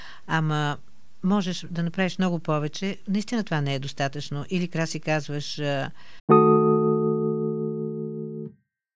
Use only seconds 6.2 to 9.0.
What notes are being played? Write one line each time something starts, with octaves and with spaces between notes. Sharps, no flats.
D#3 A3 F#4 A4 D#6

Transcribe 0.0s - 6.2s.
ама можеш да направиш много повече, наистина това не е достатъчно. Или краси казваш,